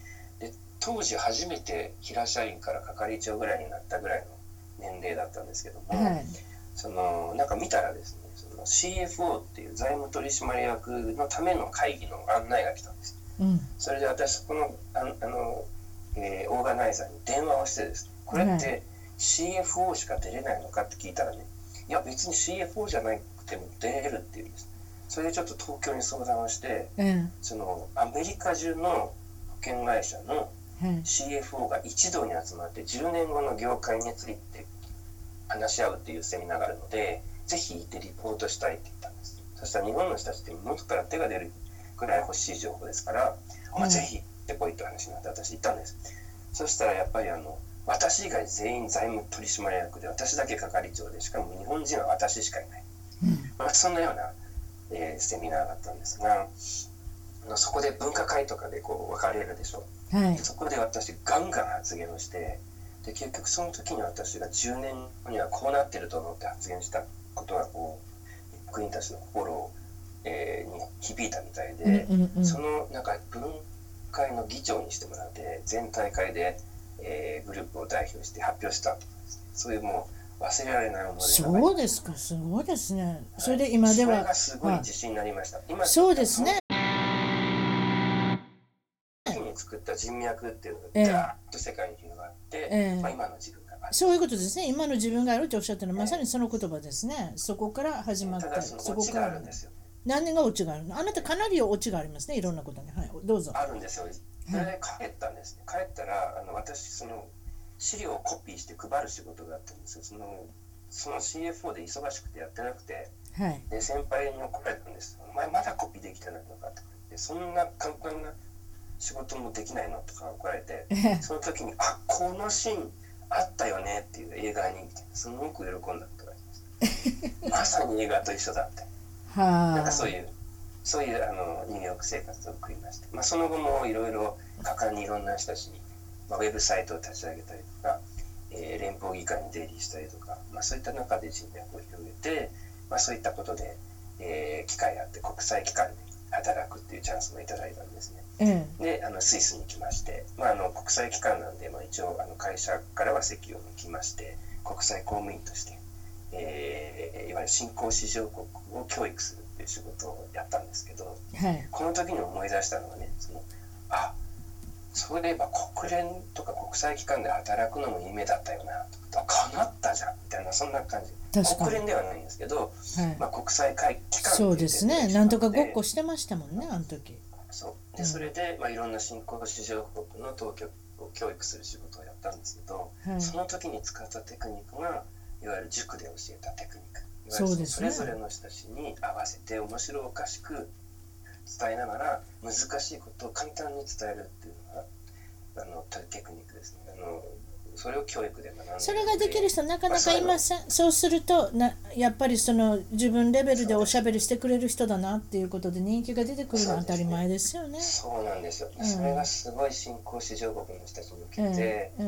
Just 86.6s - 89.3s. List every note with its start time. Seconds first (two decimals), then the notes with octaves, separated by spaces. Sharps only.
86.71 B1 G3